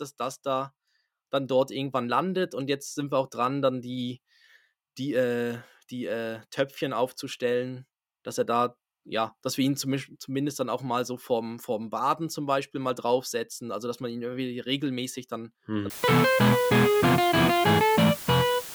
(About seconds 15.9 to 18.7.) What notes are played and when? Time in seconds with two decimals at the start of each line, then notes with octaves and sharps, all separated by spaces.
16.04 B4
16.08 C3 E3 B3 A4
16.24 C5
16.40 B2 G#3 B3 B4
16.71 B2 G#3 B3 G#4
17.02 E2 C3 F3 B3 F4
17.18 F4
17.33 E2 C3 F3 B3 E4
17.49 F4
17.65 G#2 E3 A3 G#4
17.81 A4
17.97 G#2 E3 A3 D5
18.28 F2 C3 B4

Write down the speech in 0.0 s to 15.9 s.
dass das da dann dort irgendwann landet. Und jetzt sind wir auch dran, dann die, die, äh, die äh, Töpfchen aufzustellen, dass er da, ja, dass wir ihn zumindest, zumindest dann auch mal so vorm, vorm Baden zum Beispiel mal draufsetzen. Also, dass man ihn irgendwie regelmäßig dann da Mhm.